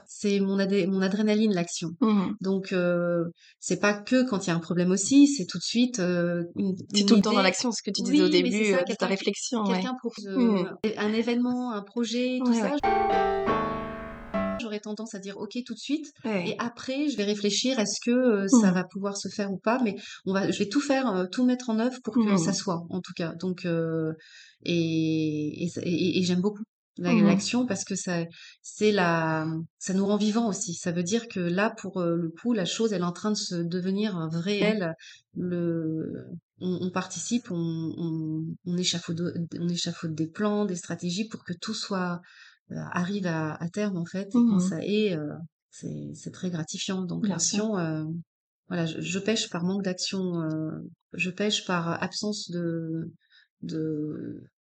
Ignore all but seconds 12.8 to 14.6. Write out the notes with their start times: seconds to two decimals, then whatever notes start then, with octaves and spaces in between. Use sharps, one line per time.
12.83 A3 F4 G4 G#4 G5
13.10 G3 G4 A4 E5 F#5
13.46 G#1 D#2 A4 C#6
14.34 G2 E5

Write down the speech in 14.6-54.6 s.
j'aurais tendance à dire ok tout de suite. Ouais. Et après, je vais réfléchir est-ce que euh, ça Mmh. va pouvoir se faire ou pas, mais on va, je vais tout faire, euh, tout mettre en œuvre pour que ça soit, en tout cas. Donc euh, et et, et- et j'aime beaucoup Mmh. l'action parce que ça c'est la ça nous rend vivants aussi. Ça veut dire que là pour euh, le coup la chose elle est en train de se devenir un vrai réel. Le on, on participe, on, on, on échafaude on échafaude des plans, des stratégies pour que tout soit euh, arrive à, à terme en fait. Et Mmh. ça est, euh, c'est c'est très gratifiant. Donc l'action, euh, voilà, je, je pêche par manque d'action, euh, je pêche par absence de de